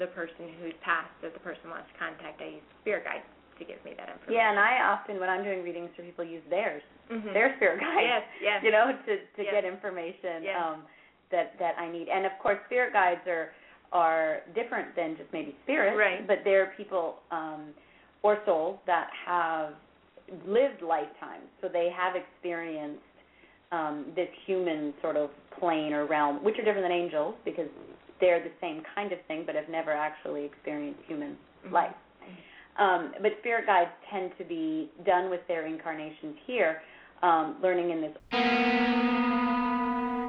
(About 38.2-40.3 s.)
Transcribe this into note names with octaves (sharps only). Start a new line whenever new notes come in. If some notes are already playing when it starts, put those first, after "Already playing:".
A#3 B3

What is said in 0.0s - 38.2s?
the person who's passed that the person wants to contact. I use spirit guides to give me that information. Yeah, and I often when I'm doing readings for people use theirs, Mhm. their spirit guides. Yes, yes. You know, to to Yes. get information Yes. um that that I need. And of course spirit guides are are different than just maybe spirits, Right. but they're people um or souls that have lived lifetimes. So they have experienced um this human sort of plane or realm, which are different than angels because they're the same kind of thing but have never actually experienced human Mhm. life. Um, but spirit guides tend to be done with their incarnations here, um, learning in this